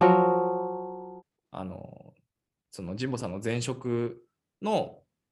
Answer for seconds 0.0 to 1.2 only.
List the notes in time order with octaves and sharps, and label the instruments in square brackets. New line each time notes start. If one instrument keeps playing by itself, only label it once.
[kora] F3 F#3 F#4 A#4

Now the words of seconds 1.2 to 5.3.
あの、その神保さんの前職の、